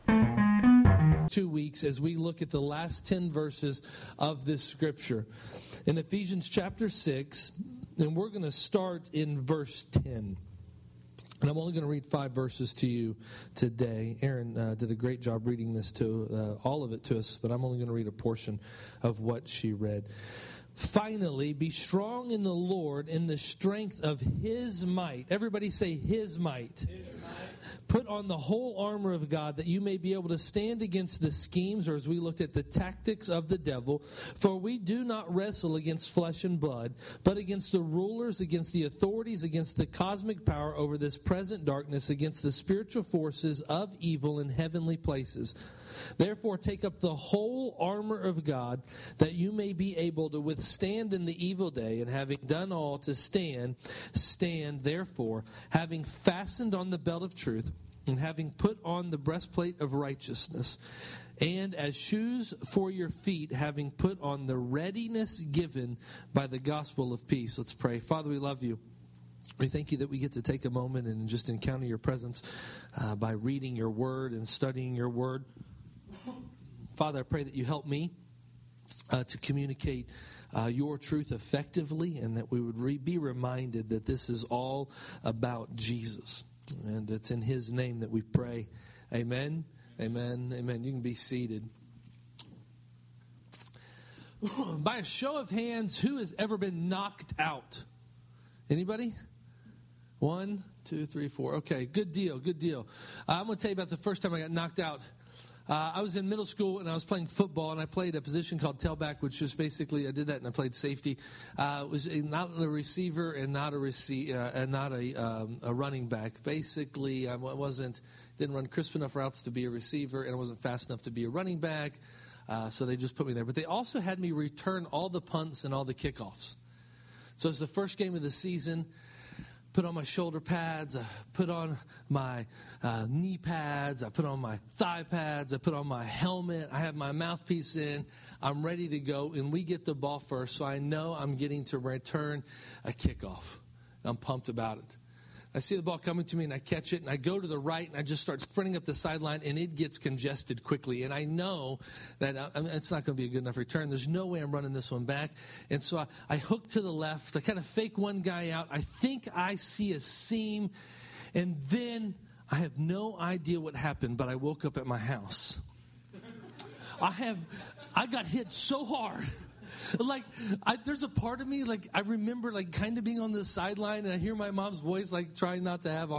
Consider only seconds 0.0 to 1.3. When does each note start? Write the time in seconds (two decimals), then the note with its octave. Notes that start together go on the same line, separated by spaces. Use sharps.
0.08 A3
0.22 A#2
0.37 G#3
0.63 B3
0.84 F#2
0.99 D#3
1.11 D#2